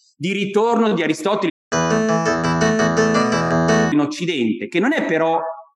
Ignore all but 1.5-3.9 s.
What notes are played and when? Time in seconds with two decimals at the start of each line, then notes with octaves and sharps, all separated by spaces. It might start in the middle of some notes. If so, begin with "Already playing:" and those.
1.72 E2 B4
1.91 A3
2.09 E3
2.26 E2 A4
2.44 E2 E4
2.61 A3 F#4
2.79 E2 F#4
2.97 A3 A4
3.15 B2 D4
3.32 E2 E4
3.51 E2
3.68 A3 F#4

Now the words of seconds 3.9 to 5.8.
in Occidente, che non è però